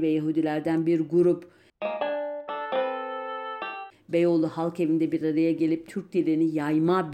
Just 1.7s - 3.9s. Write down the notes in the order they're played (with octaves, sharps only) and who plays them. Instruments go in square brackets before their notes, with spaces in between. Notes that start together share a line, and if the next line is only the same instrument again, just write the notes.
[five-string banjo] G#3 A#3
D4 G#5
[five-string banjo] D4 [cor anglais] A4
[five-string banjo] C4 B4
G4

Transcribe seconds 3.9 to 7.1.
Beyoğlu Halk Evi'nde bir araya gelip Türk dilini yayma